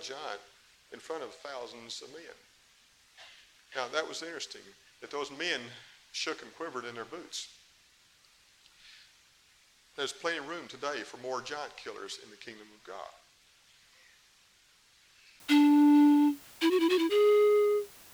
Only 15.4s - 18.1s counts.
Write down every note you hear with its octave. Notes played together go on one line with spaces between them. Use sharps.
D4
E4
F#4
E4
F#4
E4
G#4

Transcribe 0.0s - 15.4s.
giant in front of thousands of men. Now, that was interesting that those men shook and quivered in their boots. There's plenty of room today for more giant killers in the kingdom of God.